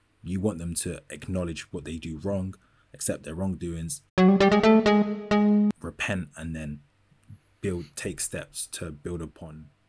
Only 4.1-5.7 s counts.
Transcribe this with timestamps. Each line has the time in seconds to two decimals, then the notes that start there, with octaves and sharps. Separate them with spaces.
4.18 F#3
4.28 G3
4.40 G3
4.52 G#3
4.63 A3
4.86 G#3
5.31 G#3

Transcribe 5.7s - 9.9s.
repent, and then build, take steps to build upon